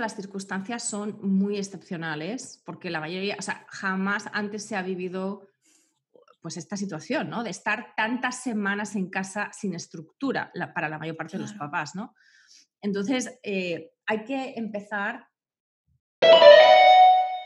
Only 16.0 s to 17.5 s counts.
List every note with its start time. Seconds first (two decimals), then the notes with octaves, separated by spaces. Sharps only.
16.24 E5
16.33 B5
16.42 D5
16.51 D#5
16.60 F#5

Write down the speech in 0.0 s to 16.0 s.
las circunstancias son muy excepcionales, porque la mayoría, o sea, jamás antes se ha vivido pues esta situación, ¿no? De estar tantas semanas en casa sin estructura para la mayor parte de los papás, ¿no? Entonces, eh, hay que empezar